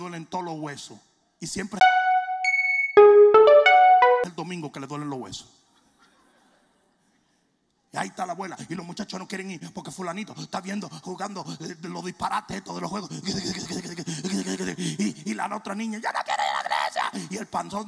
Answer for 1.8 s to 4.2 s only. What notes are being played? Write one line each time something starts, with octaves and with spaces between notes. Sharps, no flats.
F#5
C#7
G#4
A4
D5
F#5
B4